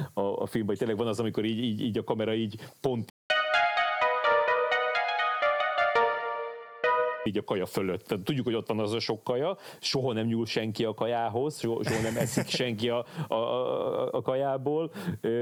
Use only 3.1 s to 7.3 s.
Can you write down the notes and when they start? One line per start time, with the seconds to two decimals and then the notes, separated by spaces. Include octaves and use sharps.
3.30 D#5 F#5
3.54 F5 G#5
3.77 D#5 F#5
4.01 B4 D#5
4.24 A#4 D5
4.48 B4 D#5
4.72 D#5 F#5
4.95 F5 G#5
5.08 G#5
5.19 D#5 F#5
5.42 D5 F5
5.60 D#5 F#5
5.78 D5 F5
5.95 A#4 D5
6.84 B4 D#5